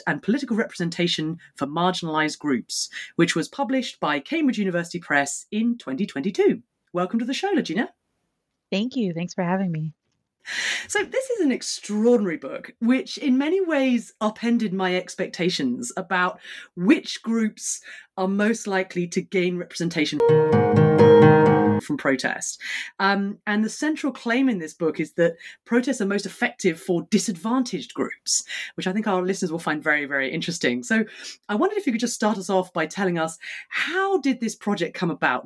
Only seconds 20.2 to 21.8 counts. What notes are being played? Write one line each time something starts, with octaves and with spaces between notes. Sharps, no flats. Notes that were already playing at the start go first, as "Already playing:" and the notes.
Already playing: A#4
D#3
G#2
D#3
G#2 A#4
D#3
G#2